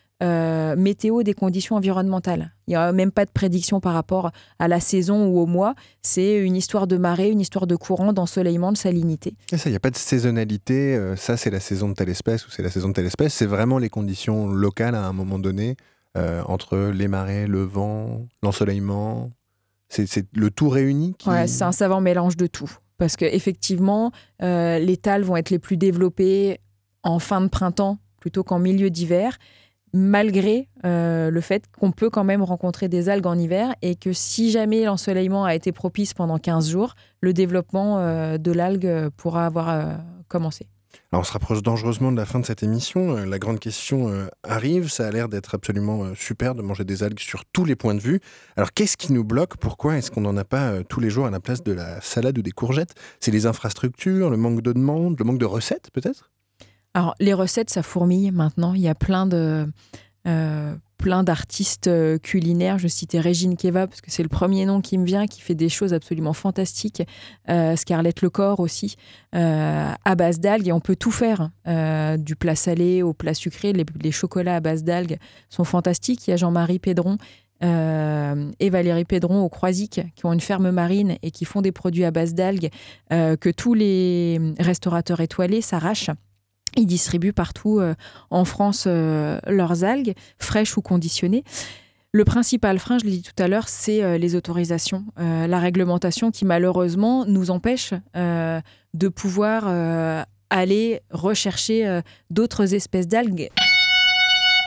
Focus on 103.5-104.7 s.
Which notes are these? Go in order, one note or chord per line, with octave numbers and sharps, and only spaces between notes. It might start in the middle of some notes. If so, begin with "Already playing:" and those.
F#5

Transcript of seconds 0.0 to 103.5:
euh, météo, des conditions environnementales. Il n'y a même pas de prédiction par rapport à la saison ou au mois. C'est une histoire de marée, une histoire de courant, d'ensoleillement, de salinité. Et ça, il n'y a pas de saisonnalité, euh, ça c'est la saison de telle espèce ou c'est la saison de telle espèce, c'est vraiment les conditions locales à un moment donné, euh, entre les marées, le vent, l'ensoleillement. C'est le tout réuni qui... Ouais, c'est un savant mélange de tout. Parce qu'effectivement, les tales vont être les plus développées en fin de printemps plutôt qu'en milieu d'hiver, malgré euh, le fait qu'on peut quand même rencontrer des algues en hiver et que si jamais l'ensoleillement a été propice pendant 15 jours, le développement euh, de l'algue pourra avoir euh, commencé. Alors on se rapproche dangereusement de la fin de cette émission. Euh, La grande question euh, arrive. Ça a l'air d'être absolument euh, super de manger des algues sur tous les points de vue. Alors qu'est-ce qui nous bloque? Pourquoi est-ce qu'on n'en a pas euh, tous les jours à la place de la salade ou des courgettes? C'est les infrastructures, le manque de demande, le manque de recettes peut-être? Alors, les recettes, ça fourmille maintenant. Il y a plein euh, d'artistes euh, culinaires. Je citais Régine Keva parce que c'est le premier nom qui me vient, qui fait des choses absolument fantastiques. Euh, Scarlett Lecor aussi, euh, à base d'algues. Et on peut tout faire, euh, du plat salé au plat sucré. Les, chocolats à base d'algues sont fantastiques. Il y a Jean-Marie Pédron euh, et Valérie Pédron au Croisic qui ont une ferme marine et qui font des produits à base d'algues que tous les restaurateurs étoilés s'arrachent. Ils distribuent partout euh, en France euh, leurs algues, fraîches ou conditionnées. Le principal frein, je l'ai dit tout à l'heure, c'est euh, les autorisations, la réglementation qui malheureusement nous empêche de pouvoir aller rechercher d'autres espèces d'algues.